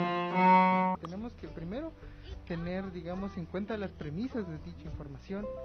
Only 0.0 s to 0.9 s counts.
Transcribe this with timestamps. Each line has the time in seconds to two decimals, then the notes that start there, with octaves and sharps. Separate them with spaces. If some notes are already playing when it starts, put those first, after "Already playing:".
Already playing: F3
0.34 F#3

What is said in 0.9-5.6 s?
Tenemos que primero tener, digamos, en cuenta las premisas de dicha información.